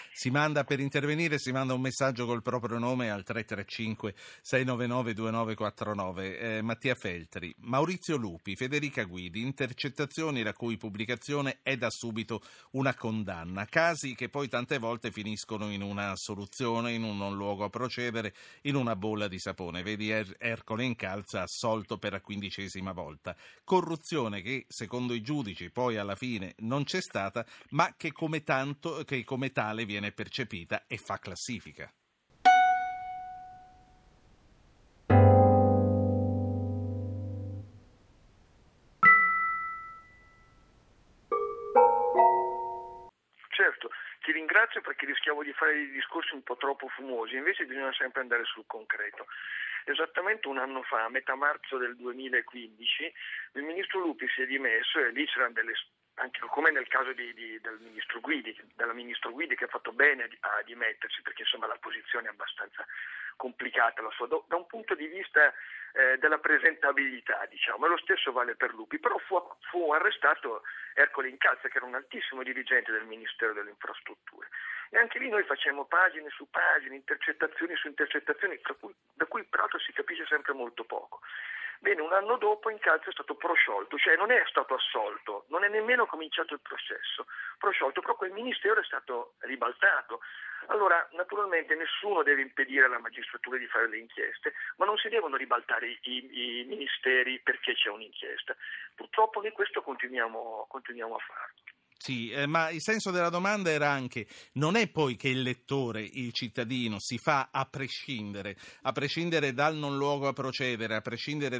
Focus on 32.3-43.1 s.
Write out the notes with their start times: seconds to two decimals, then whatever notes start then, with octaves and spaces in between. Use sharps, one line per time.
32.45 F#5
35.10 G2 A3 B3 C4 G#4
39.03 E6 B6
41.32 G#4 A#4 D6
41.75 A#4 B4 C#5 G#5 A#5 C6
42.15 F#4 E5 F5 A#5